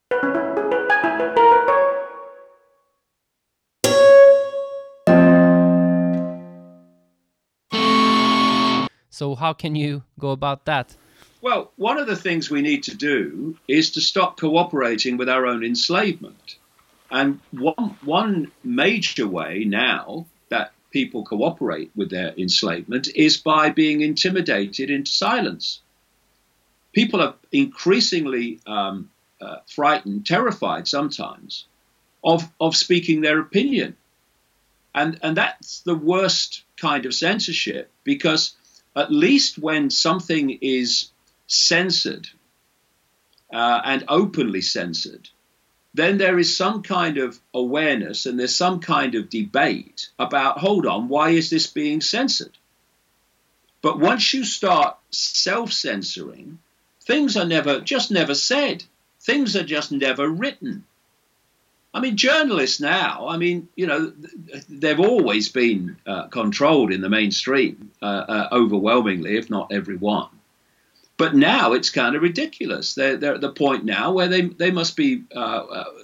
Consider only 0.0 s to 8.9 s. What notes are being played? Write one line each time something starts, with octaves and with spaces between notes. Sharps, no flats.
B4
C#4
E4
G#4
B4
G#5
E4
B4
A#4
B4
C#5
C#5
F3 C4 D#5
C3 A3 C#6